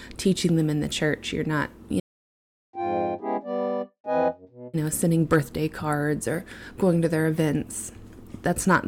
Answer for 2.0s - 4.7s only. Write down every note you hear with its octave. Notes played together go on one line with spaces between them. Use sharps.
F2 G#2 F4 G5
G#3 B3 C#4 E4 G4 G#4
G3 B3 D5
F2 E3 C4 B4 D#5 G#5
F#2
B2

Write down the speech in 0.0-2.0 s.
teaching them in the church, you're not, you